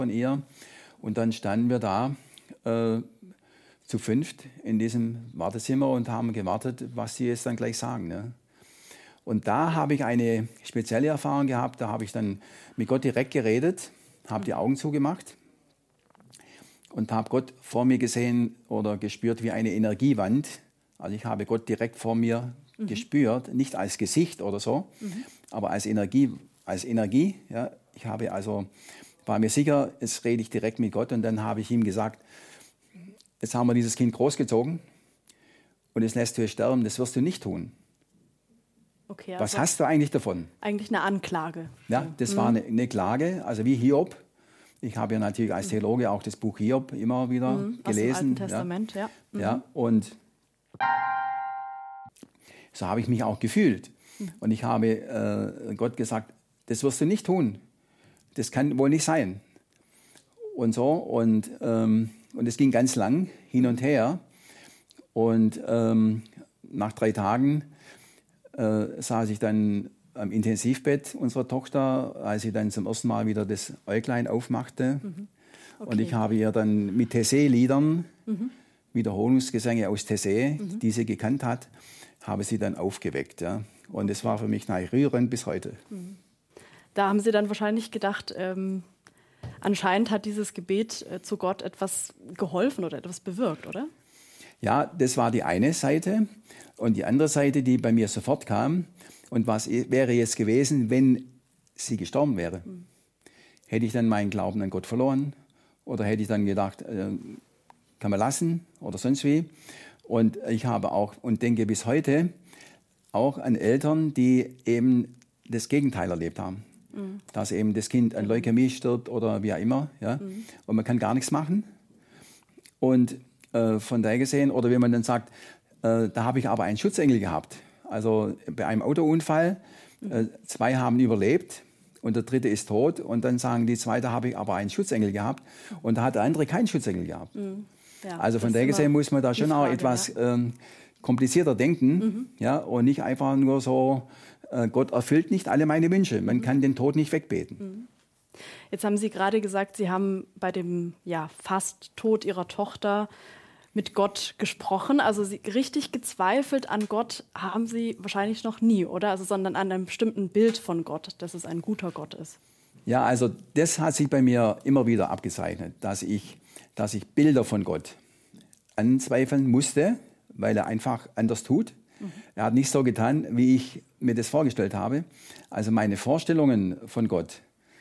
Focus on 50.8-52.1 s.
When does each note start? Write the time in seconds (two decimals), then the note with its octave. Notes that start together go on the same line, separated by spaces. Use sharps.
50.81 G5 G#5 A#5 C6 F6